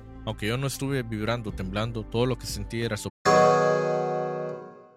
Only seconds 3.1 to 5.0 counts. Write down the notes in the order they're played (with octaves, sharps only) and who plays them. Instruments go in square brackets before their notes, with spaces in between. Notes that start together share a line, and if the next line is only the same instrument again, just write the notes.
[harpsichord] B2 D#3 F#3 G#4 G#5 C#6